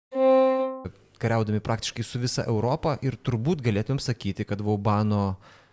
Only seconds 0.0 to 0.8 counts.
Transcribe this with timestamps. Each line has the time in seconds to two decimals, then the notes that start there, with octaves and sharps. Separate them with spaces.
0.15 C4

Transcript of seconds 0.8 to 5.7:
kariaudami praktiškai su visa Europą ir turbūt galėtumėm sakyti, kad Vaubano